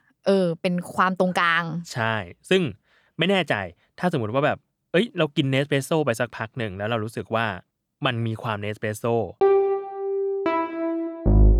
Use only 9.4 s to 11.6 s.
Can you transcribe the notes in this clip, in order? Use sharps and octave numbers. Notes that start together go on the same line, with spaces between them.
G4
E4
G#1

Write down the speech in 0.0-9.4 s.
เออ เป็นความตรงกลาง ใช่ซึ่งไม่แน่ใจถ้าสมมติว่าแบบเอ้ย เรากินเนสเปรสโซ่ไปสักพักหนึ่งแล้วเรารู้สึกว่ามันมีความเนสเปรสโซ่